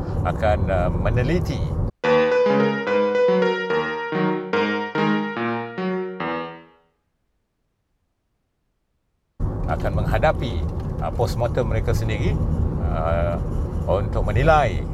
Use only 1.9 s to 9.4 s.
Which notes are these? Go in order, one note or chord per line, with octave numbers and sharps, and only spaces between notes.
D#2 B4
B4
C#3 G#3
A#4
G#2 B4
B4
F#3
A#4
D#2 A#4
D#3 F#3
G#2 A#4
D#3 G#3 A#4
A#2
F#3
E2